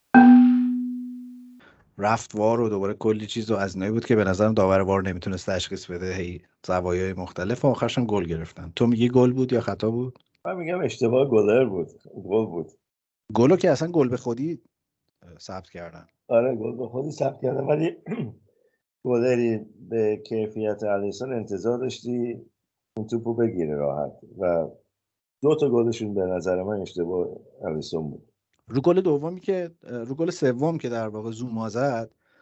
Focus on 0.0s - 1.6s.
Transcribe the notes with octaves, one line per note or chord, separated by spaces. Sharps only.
B3